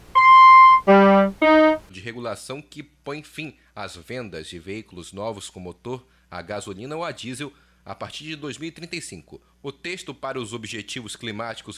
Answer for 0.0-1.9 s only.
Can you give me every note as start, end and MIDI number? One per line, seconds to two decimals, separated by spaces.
0.16 0.74 84
0.88 1.24 55
1.42 1.71 63